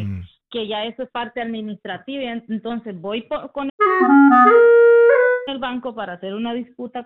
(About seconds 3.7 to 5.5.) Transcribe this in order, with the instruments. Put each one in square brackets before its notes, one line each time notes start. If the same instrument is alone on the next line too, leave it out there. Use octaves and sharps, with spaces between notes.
[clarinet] G#4
F#4
B3
C#4
B3
G#4
A#4
C#5
B4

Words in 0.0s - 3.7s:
mm. que ya eso es parte administrativa. Entonces voy con